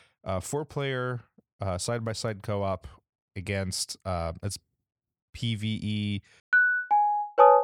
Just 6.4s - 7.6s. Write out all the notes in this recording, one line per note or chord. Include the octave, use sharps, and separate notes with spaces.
F#6
G#5
B4 C#5 G#5 A5 D#6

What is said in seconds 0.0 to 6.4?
a four player side by side co op against uh, it's PVE